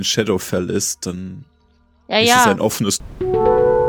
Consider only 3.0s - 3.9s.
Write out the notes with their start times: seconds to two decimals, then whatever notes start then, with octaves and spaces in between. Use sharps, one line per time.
3.21 B2 F#4
3.34 A4
3.40 A3
3.46 B4
3.58 C#3 B4